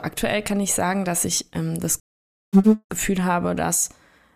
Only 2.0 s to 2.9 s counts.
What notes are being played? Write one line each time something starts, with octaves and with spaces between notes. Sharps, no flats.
G3
A3